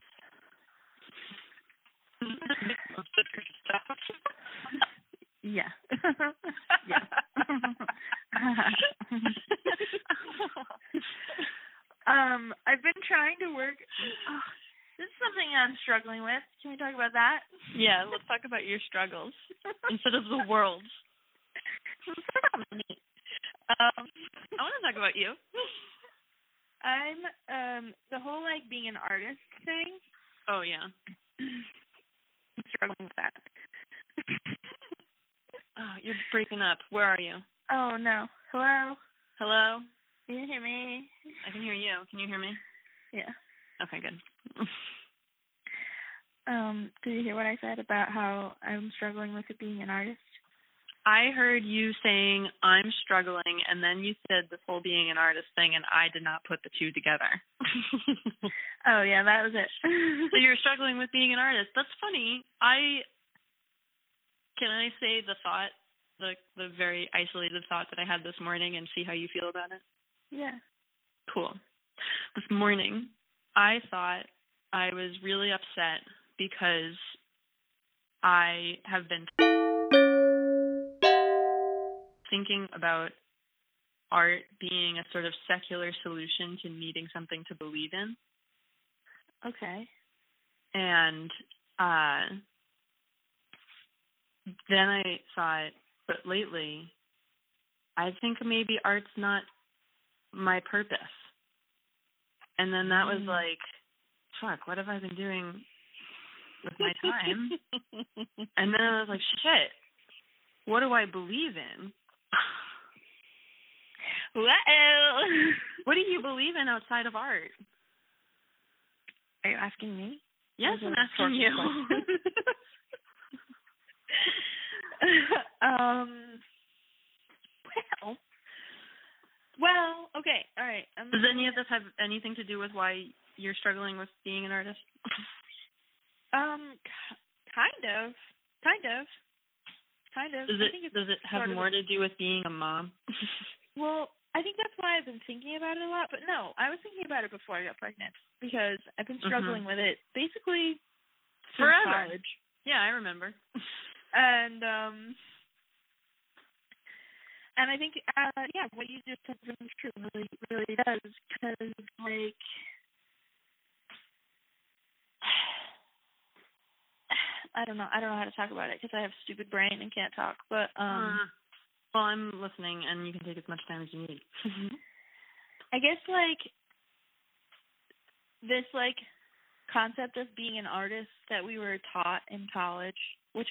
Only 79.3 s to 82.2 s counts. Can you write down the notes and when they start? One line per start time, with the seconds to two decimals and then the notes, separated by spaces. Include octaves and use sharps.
79.39 E4 A4 F5
79.91 C#4 C#5 A6
81.03 G4 D#5 F5 F#5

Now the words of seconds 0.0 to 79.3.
stuff. Yeah. yeah. um, I've been trying to work. Oh, this is something I'm struggling with. Can we talk about that? yeah, let's talk about your struggles instead of the world's. Let's talk about me. Um, I want to talk about you. I'm um the whole like being an artist thing. Oh yeah. I'm struggling with that. Oh, you're breaking up. Where are you? oh no. Hello. Hello. Can you hear me? I can hear you. Can you hear me? Yeah. Okay, good. Um, did you hear what I said about how I'm struggling with it being an artist? I heard you saying I'm struggling, and then you said this whole being an artist thing, and I did not put the two together. Oh yeah, that was it. so you're struggling with being an artist. That's funny. I can I say the thought, the the very isolated thought that I had this morning, and see how you feel about it. yeah. Cool. This morning, I thought I was really upset because I have been